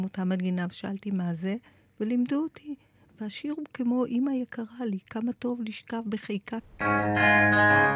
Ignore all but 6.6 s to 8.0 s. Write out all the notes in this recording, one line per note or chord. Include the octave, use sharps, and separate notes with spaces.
G#2 C#4
G#2
G#3 F4
G#2
G#3
C#3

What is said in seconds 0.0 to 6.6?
אותה מנגינה, ושאלתי מה זה, ולימדו אותי. והשיר הוא כמו אמא יקרה לי, כמה טוב לשכב בחיקה